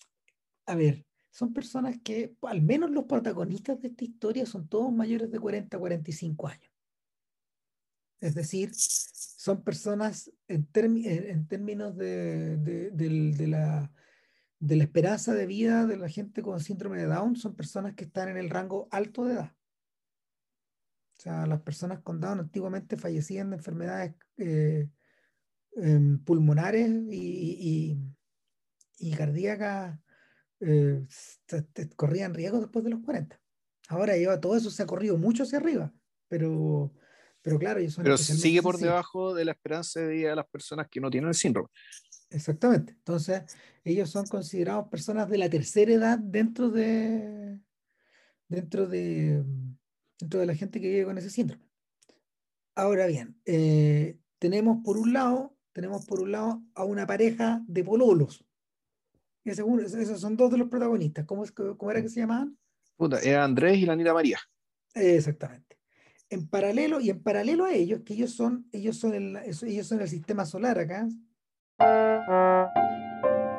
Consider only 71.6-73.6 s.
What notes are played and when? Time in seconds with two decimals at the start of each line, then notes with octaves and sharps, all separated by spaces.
71.80 A3 F5 G5
72.29 F#3
72.76 F5 G5
73.23 C5 D5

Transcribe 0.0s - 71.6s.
a ver, son personas que, al menos los protagonistas de esta historia, son todos mayores de 40 a 45 años. Es decir, son personas en, en- términos de, de- del- de la, de la esperanza de vida de la gente con síndrome de Down, son personas que están en el rango alto de edad. O sea, las personas con Down antiguamente fallecían de enfermedades eh, em, pulmonares y, y- y cardíacas eh, corrían riesgo después de los 40. Ahora ya todo eso se ha corrido mucho hacia arriba, pero, pero claro, ellos son Pero sigue por debajo de la esperanza de vida de las personas que no tienen el síndrome. Exactamente. Entonces, ellos son considerados personas de la tercera edad dentro de, dentro de, dentro de la gente que vive con ese síndrome. Ahora bien, eh, tenemos por un lado, tenemos por un lado a una pareja de pololos. Ese esos son dos de los protagonistas. ¿Cómo, es cómo era que se llamaban? Puta, es Andrés y la Anita María. Exactamente. En paralelo, y en paralelo a ellos, que ellos son, ellos son el, ellos son el sistema solar acá,